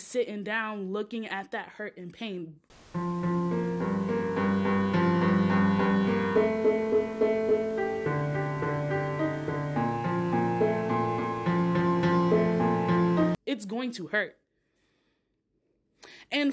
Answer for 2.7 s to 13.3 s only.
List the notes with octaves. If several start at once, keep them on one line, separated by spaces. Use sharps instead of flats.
F3
F3
A#3
G2
A#3
G2
G2
F3
G2
G2
G2
A#3
A3
A3
A3
A3
A3
G4
D3
G4
D3
G4
D#4
D3
A#2
F3
A#2
A3
A#2
A#2
F3
F3
F3
A3
A#2
F3
D#4